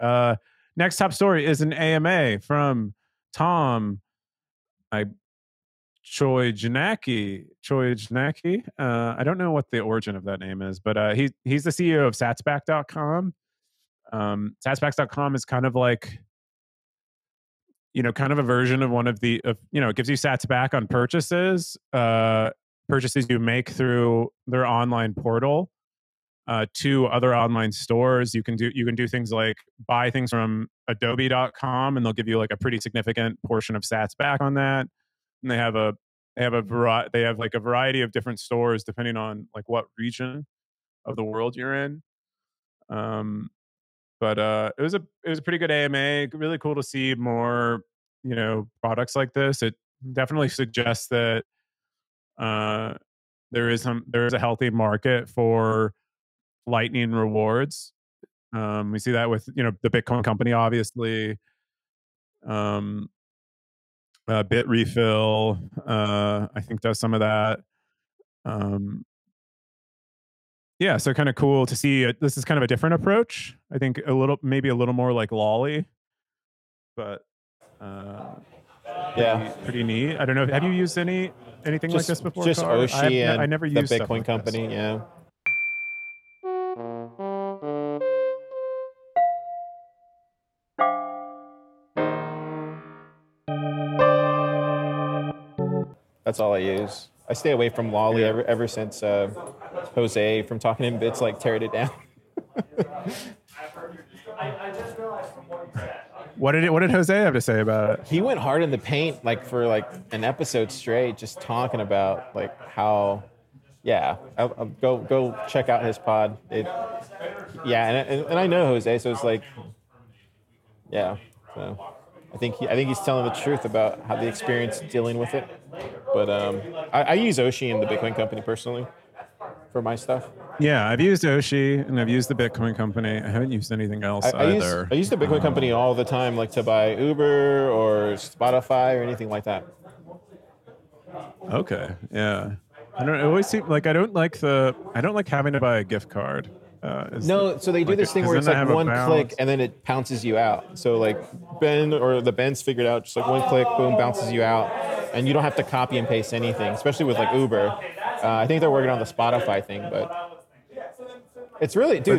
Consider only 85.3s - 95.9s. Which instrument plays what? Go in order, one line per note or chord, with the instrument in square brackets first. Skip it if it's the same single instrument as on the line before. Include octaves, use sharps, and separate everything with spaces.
[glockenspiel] D7
[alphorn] F#4
A#2
G3
D3
C5
C5
[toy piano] F5
D4 C5 E5 F5 G5 D6
[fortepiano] A#1 D#4 C5 [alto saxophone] D#3
[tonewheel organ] D3 D#5 G5
[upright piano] C5 D5
[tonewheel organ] C#3 F#3 A4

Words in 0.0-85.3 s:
Uh, next top story is an AMA from Tom. I Choi Janaki. Choi Janaki. Uh, I don't know what the origin of that name is, but uh, he he's the CEO of Satsback.com. Um, Satsback.com is kind of like you know, kind of a version of one of the of you know, it gives you Sats back on purchases. Uh, purchases you make through their online portal uh, to other online stores. You can do you can do things like buy things from Adobe.com, and they'll give you like a pretty significant portion of Sats back on that. And they have a they have a variety they have like a variety of different stores depending on like what region of the world you're in. Um, but uh, it was a it was a pretty good AMA. Really cool to see more you know products like this. It definitely suggests that uh, there is some there is a healthy market for lightning rewards. Um, we see that with you know the Bitcoin company, obviously. Um, uh, Bitrefill, uh, I think does some of that. Um, yeah, so kind of cool to see. uh this is kind of a different approach. I think a little, maybe a little more like Lolli, but uh, Yeah. pretty, pretty neat. I don't know. Have you used any anything like this before? Just Car? Oshi I've and I never the used Bitcoin like this. company. Yeah,